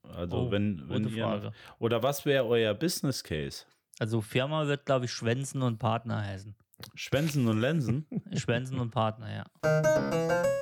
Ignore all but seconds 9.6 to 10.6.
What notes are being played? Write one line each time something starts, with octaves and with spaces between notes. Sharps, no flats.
D#3
D#4
C#2
E3
F3
C#5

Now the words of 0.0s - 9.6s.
Also Oh, wenn, wenn gute ihr Frage. oder was wäre euer Business Case? Also Firma wird, glaube ich, Schwänzen und Partner heißen. Schwänzen und Lensen? Schwänzen und Partner, ja.